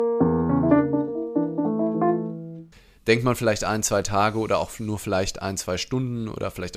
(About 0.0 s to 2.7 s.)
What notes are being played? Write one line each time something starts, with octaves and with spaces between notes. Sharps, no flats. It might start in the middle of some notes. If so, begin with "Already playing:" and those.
Already playing: A#3
E2
C#3 C#4
E4
D4
A#3
D4
A#3
E4
E3 D4
D4
A3
E4
E3
F4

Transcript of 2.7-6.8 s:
denkt man vielleicht ein, zwei Tage oder auch nur vielleicht ein, zwei Stunden oder vielleicht